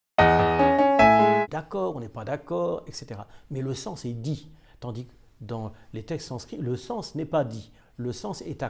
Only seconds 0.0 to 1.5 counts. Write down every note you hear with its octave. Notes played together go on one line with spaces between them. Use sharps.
E2 D#5 F#5
E2
C#4
C#4
A2 E5 G#5
G#3